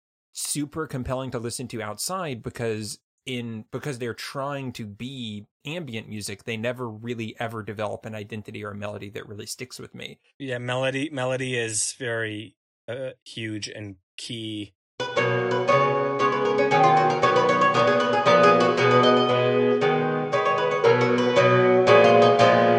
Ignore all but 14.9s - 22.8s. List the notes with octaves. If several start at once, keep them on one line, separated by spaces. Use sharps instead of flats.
B4
B2 F#3 A#3 C#5
B4
C#3 G#3 B3 C#5
C#3 G#3 B3 C#5
B4
A#4
C#4
D#3 F#3 B3 C#4
F4
F#4
A#4
D#3 F#3 B3 C#5
B4
C#5
C#5
F3 B3 A#4
A#2
G#4
B4
G#4
A#2 F3 B3 A#4
G#4
F#4
B2 G#3 B3 A#4
B4
D#5
D#5
B2 G#3 B3
D#3 G#3 B3
D#3 G#3 B3 C#5
C#5
B4
C#5
B2 F#3 B3 A#4
F#4
B4
B2 F#3 B3
A#2 F3 G#3 B3 F#4
F4
D#4
A#2 F3 G#3 B3 F4